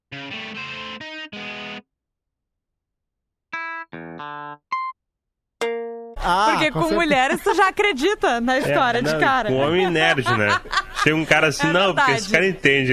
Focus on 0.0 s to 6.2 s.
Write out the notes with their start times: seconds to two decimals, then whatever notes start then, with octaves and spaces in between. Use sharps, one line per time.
0.12 C#3
0.31 G3 A3
0.54 A3 C5
1.01 D#4
1.33 G#3 B3
3.53 E4
3.93 E2
4.19 D3
4.72 C6
5.61 A#3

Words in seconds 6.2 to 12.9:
Ah, Porque com com, mulheres tu já acredita na história É, de não, cara. Um homem nerd, né? Chega um cara assim, É não, porque esse cara entende.